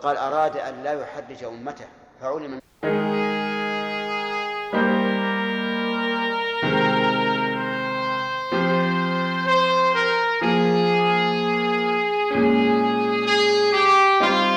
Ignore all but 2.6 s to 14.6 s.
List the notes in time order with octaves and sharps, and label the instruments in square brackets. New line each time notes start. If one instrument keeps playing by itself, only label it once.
[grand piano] D#3 G#3 D#4 A#4 [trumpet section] G#4
[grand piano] G3 A#3 D#4 G4 C5 [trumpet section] A#4
[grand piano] C3 D#3 G#3 C4
[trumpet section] C5
[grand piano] F3 C4 G4
[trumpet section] C5
A#4
[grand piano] F3 A#3 F4 [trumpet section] G#4
[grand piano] A#2 G#3 C#4 [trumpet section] G#4
[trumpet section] G#4
G4
[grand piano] G3 C4 D#4 [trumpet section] F4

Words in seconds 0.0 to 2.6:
قال أراد أن لا يحرج أمته. فعلم